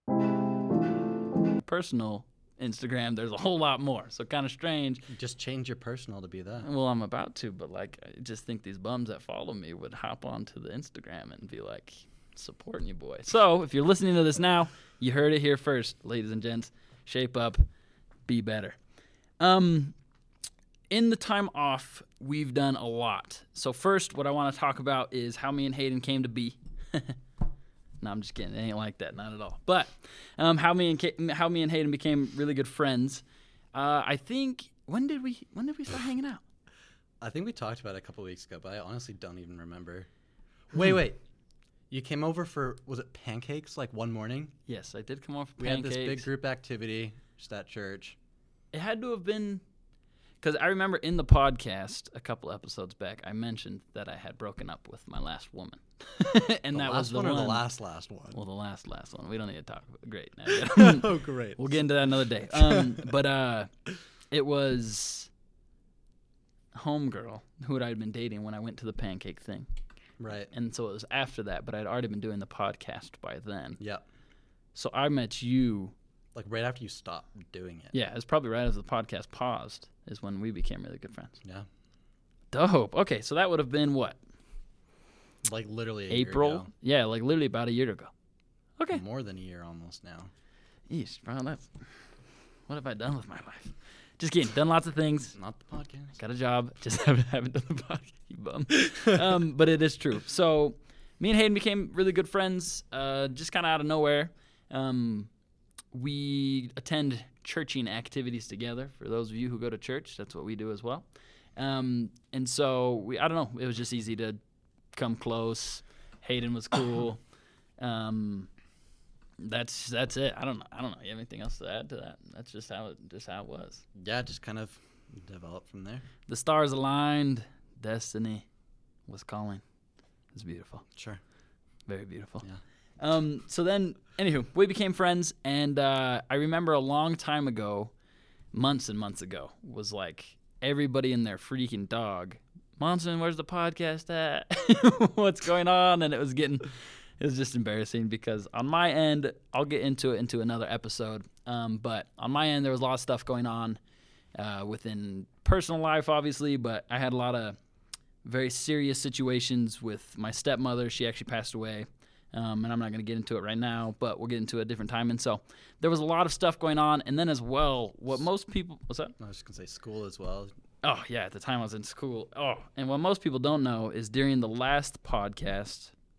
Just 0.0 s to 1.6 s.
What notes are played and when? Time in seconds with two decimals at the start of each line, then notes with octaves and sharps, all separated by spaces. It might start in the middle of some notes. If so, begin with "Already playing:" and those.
0.08 C3 G#3 C4 E4
0.70 E3 A3 D4 F4
1.32 E3 G#3 C4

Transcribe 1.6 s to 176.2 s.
personal Instagram there's a whole lot more. So kind of strange. Just change your personal to be that. Well, I'm about to, but like, I just think these bums that follow me would hop onto the Instagram and be like, supporting you, boy. So if you're listening to this now, you heard it here first, ladies and gents. Shape up, be better. Um, in the time off, we've done a lot. So first, what I want to talk about is how me and Hayden came to be. no, I'm just kidding. It ain't like that, not at all. But um, how me and Ka- how me and Hayden became really good friends. Uh, I think when did we when did we start hanging out? I think we talked about it a couple weeks ago, but I honestly don't even remember. Wait, wait. You came over for was it pancakes like one morning? Yes, I did come off We pancakes. had this big group activity just at church. It had to have been because I remember in the podcast a couple episodes back, I mentioned that I had broken up with my last woman, and The that was the one, one or the last last one. Well, the last last one. We don't need to talk about. Great. Now, oh, great. we'll get into that another day. Um, but uh, it was homegirl who I had been dating when I went to the pancake thing, Right. and so it was after that. But I'd already been doing the podcast by then. Yep. So I met you. Like right after you stopped doing it. Yeah, it was probably right as the podcast paused. Is when we became really good friends. Yeah. Dope. Okay, so that would have been what Like literally a year April? ago. Yeah, like literally about a year ago. Okay. More than a year almost now. Yeesh, bro, that's what have I done with my life? Just kidding. Done lots of things. Not the podcast. Got a job. Just haven't, haven't done the podcast. You bum. um, but it is true. So me and Hayden became really good friends, uh, just kind of out of nowhere. Um, we attend churching activities together. For those of you who go to church, that's what we do as well. Um, and so we, I don't know, it was just easy to come close. Hayden was cool. Um, that's that's it. I don't know. I don't know. You have anything else to add to that? That's just how it just how it was. Yeah, just kind of developed from there. The stars aligned. Destiny was calling. It's beautiful. Sure. Very beautiful. Yeah. Um, so then, anywho, we became friends, and uh, I remember a long time ago, months and months ago, was like everybody and their freaking dog. Monson, where's the podcast at? What's going on? And it was getting, it was just embarrassing because on my end, I'll get into it into another episode. Um, but on my end, there was a lot of stuff going on uh, within personal life, obviously, but I had a lot of very serious situations with my stepmother. She actually passed away. Um, and I'm not going to get into it right now, but we'll get into it a different time. And so there was a lot of stuff going on. And then, as well, what most people, what's that? I was just gonna say school as well. Oh yeah, at the time I was in school. Oh, and what most people don't know is during the last podcast,